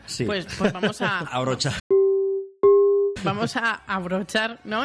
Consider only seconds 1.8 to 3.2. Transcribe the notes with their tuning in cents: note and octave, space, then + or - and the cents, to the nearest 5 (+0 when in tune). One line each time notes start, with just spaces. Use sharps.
G4 -15
G4 +40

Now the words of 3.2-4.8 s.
Vamos a abrochar, ¿no?